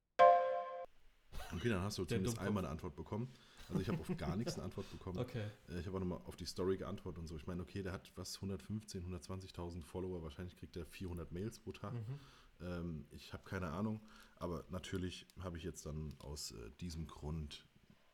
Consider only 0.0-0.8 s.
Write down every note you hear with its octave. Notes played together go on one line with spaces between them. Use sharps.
C5 D5 F5 C6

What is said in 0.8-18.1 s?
Okay, dann hast du zumindest einmal eine Antwort bekommen. Also ich habe auf gar nichts eine Antwort bekommen. Okay. Äh, ich habe auch nochmal auf die Story geantwortet und so. Ich meine, okay, der hat was 115, 120.000 Follower. Wahrscheinlich kriegt er 400 Mails pro Tag. Mhm. Ähm, ich habe keine Ahnung. Aber natürlich habe ich jetzt dann aus äh, diesem Grund